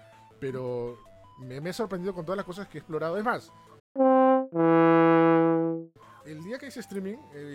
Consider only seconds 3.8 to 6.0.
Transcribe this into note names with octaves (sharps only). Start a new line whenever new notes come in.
C4
E3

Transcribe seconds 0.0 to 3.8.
Pero me, me he sorprendido con todas las cosas que he explorado. Es más,